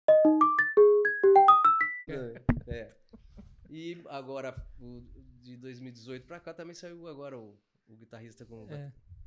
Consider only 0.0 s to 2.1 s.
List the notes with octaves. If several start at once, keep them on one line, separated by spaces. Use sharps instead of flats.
D#5
D#4
D6
A6
G#4
G#6
G4
G5
D#6
E6
B6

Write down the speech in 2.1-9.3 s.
Né? É. E agora, o, de 2018 pra cá, também saiu agora o, o guitarrista com É.